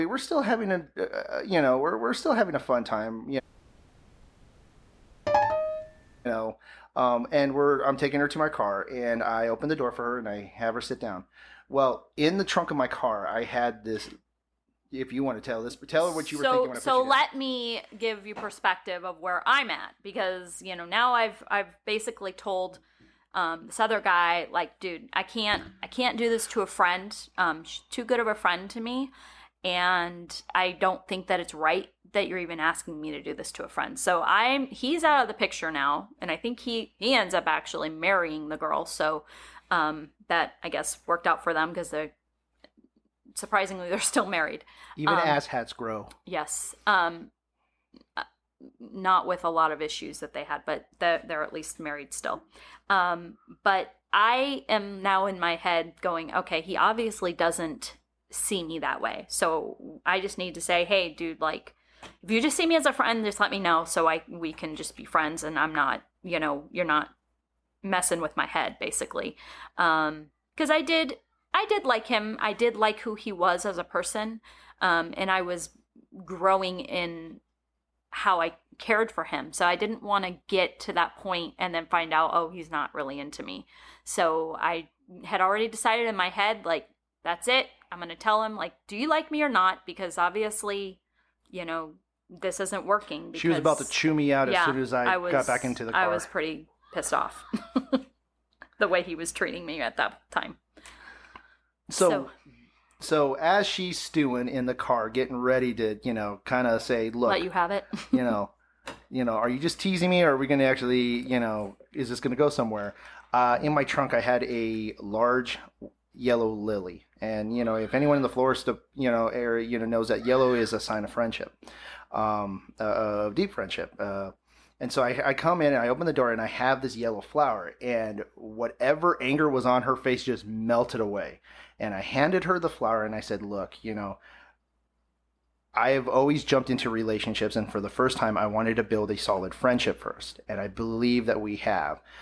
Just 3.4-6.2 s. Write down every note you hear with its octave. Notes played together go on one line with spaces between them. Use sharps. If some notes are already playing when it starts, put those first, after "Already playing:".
D5
G#5
A5
D#5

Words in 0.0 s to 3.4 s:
We're still having a, uh, you know, we're we're still having a fun time, you